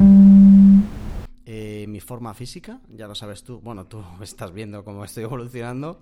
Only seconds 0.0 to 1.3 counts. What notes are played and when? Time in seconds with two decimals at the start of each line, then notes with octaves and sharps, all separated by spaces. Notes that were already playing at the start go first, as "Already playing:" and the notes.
Already playing: G3